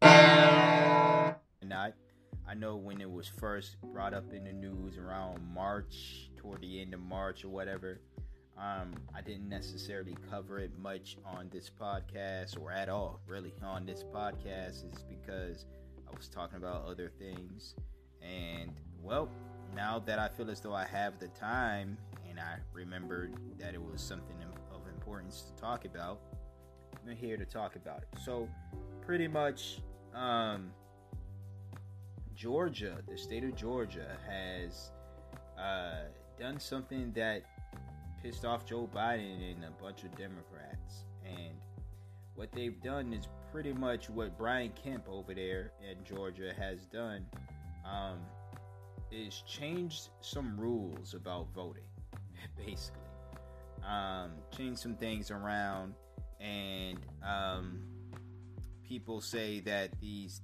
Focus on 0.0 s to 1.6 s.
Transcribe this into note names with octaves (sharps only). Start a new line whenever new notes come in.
B2 D3 E3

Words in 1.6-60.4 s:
not? I know when it was first brought up in the news around March, toward the end of March or whatever. Um, I didn't necessarily cover it much on this podcast or at all, really, on this podcast, is because I was talking about other things. And, well, now that I feel as though I have the time and I remembered that it was something of importance to talk about, I'm here to talk about it. So, pretty much, um, Georgia, the state of Georgia, has uh, done something that pissed off Joe Biden and a bunch of Democrats. And what they've done is pretty much what Brian Kemp over there in Georgia has done. Um, is changed some rules about voting, basically. Um, change some things around, and um, people say that these